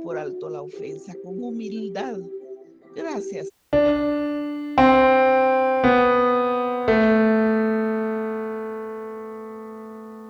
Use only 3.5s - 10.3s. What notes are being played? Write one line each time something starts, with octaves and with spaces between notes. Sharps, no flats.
D4
C4
B3
A3